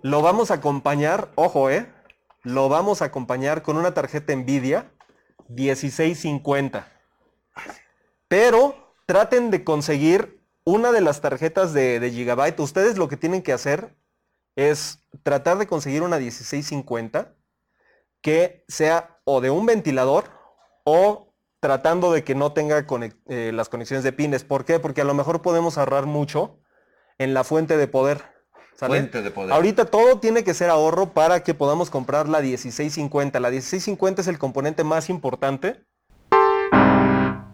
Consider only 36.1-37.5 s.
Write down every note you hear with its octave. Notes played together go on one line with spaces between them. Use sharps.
G4 A4 A5 C6
C2 G#2 C3 G3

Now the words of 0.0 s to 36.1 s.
lo vamos a acompañar, ojo, eh, lo vamos a acompañar con una tarjeta Nvidia 1650. Pero traten de conseguir una de las tarjetas de, de Gigabyte. Ustedes lo que tienen que hacer es tratar de conseguir una 1650 que sea o de un ventilador o tratando de que no tenga eh, las conexiones de pines. ¿Por qué? Porque a lo mejor podemos ahorrar mucho en la fuente de poder. ¿Sale? Fuente de poder. Ahorita todo tiene que ser ahorro para que podamos comprar la 1650. La 1650 es el componente más importante